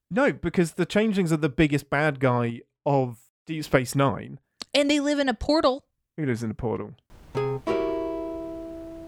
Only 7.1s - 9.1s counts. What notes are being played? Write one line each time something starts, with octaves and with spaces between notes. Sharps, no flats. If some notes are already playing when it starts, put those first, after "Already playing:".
C3 G#4
E4 F#4 G4 A#4 C#5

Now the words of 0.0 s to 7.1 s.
No, because the changelings are the biggest bad guy of Deep Space Nine. And they live in a portal. Who lives in a portal?